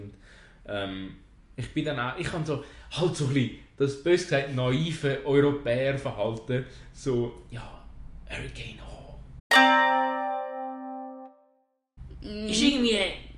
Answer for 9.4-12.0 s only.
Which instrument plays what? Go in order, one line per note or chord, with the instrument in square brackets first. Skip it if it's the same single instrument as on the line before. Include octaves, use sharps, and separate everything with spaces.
[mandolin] C4 D5 A#5